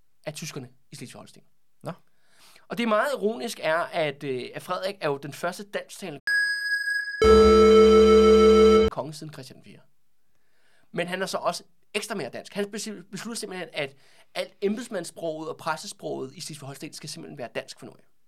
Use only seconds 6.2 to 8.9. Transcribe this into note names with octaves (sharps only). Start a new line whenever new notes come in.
G#6
C#2 A4